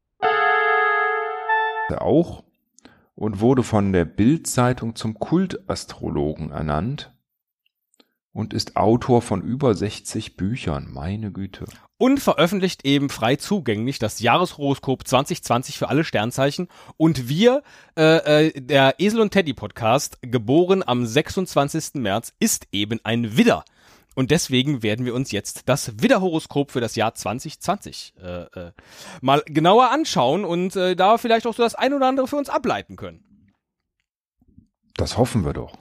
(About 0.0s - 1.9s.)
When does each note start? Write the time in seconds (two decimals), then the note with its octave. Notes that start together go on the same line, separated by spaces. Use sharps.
0.23 G#4 A4 F5 F#5
1.48 A5